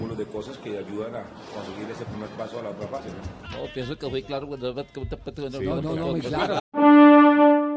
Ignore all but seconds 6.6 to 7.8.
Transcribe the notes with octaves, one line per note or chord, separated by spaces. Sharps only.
D4